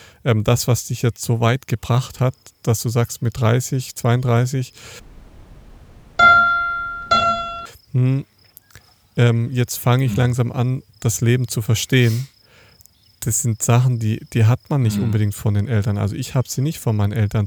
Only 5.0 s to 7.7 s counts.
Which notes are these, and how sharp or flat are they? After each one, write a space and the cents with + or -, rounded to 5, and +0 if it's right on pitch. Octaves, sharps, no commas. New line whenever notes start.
F5 -15
F5 -40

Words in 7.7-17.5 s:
hm, ähm, jetzt fange ich mhm. langsam an, das Leben zu verstehen. Das sind Sachen, die, die hat man nicht mhm. unbedingt von den Eltern. Also ich habe sie nicht von meinen Eltern.